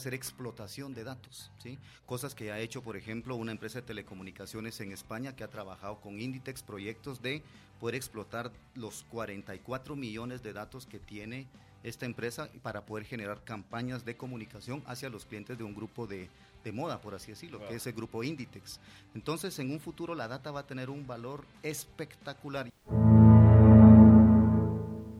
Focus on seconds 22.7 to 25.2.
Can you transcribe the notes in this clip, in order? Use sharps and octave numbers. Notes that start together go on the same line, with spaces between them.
E2 A2 E3 G#3 A3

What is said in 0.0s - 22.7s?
hacer explotación de datos, ¿sí? Cosas que ha hecho, por ejemplo, una empresa de telecomunicaciones en España que ha trabajado con Inditex proyectos de poder explotar los 44 millones de datos que tiene esta empresa para poder generar campañas de comunicación hacia los clientes de un grupo de, de moda, por así decirlo, que es el grupo Inditex. Entonces, en un futuro la data va a tener un valor espectacular.